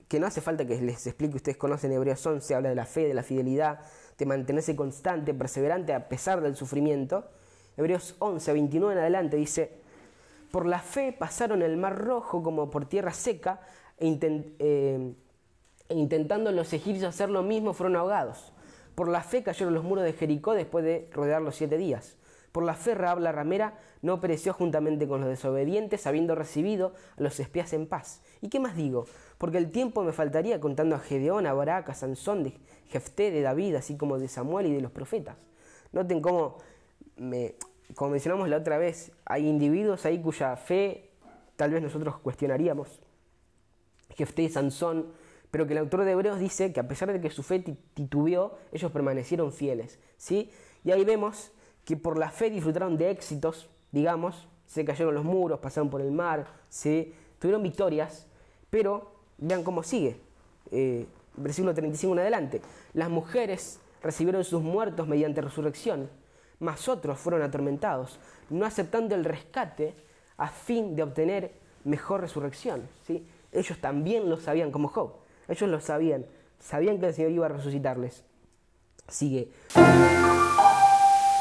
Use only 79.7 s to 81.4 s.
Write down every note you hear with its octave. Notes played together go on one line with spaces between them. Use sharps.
F2 F4
D6
G5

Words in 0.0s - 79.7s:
que no hace falta que les explique, ustedes conocen Hebreos 11, habla de la fe, de la fidelidad, de mantenerse constante, perseverante a pesar del sufrimiento. Hebreos 11, 29 en adelante dice, por la fe pasaron el mar rojo como por tierra seca e, eh, e intentando los egipcios hacer lo mismo fueron ahogados. Por la fe cayeron los muros de Jericó después de rodear los siete días. Por la fe Raab la ramera no pereció juntamente con los desobedientes, habiendo recibido a los espías en paz. ¿Y qué más digo? Porque el tiempo me faltaría contando a Gedeón, a Barak, a Sansón, de Jefté, de David, así como de Samuel y de los profetas. Noten cómo, me, como mencionamos la otra vez, hay individuos ahí cuya fe tal vez nosotros cuestionaríamos. Jefté y Sansón, pero que el autor de Hebreos dice que a pesar de que su fe titubeó, ellos permanecieron fieles. ¿sí? Y ahí vemos que por la fe disfrutaron de éxitos, digamos, se cayeron los muros, pasaron por el mar, se tuvieron victorias, pero vean cómo sigue, eh, versículo 35 en adelante, las mujeres recibieron sus muertos mediante resurrección, mas otros fueron atormentados, no aceptando el rescate a fin de obtener mejor resurrección. ¿sí? Ellos también lo sabían, como Job, ellos lo sabían, sabían que el Señor iba a resucitarles. Sigue,